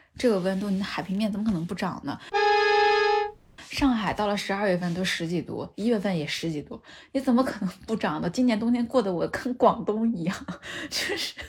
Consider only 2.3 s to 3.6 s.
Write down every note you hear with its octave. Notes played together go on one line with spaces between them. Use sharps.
G#4 A4 G#5